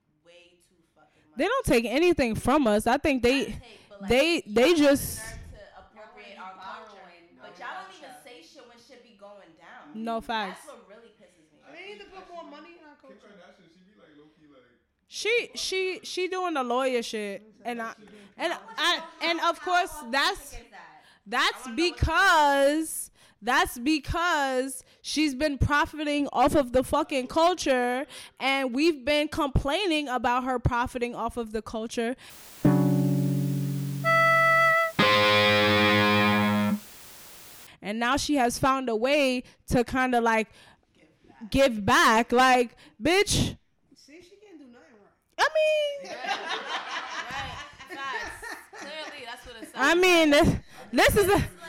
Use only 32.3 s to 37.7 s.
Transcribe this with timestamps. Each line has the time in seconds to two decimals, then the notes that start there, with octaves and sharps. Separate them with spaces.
32.65 C#3 F#3 D4
34.05 E5
35.00 G#3 C5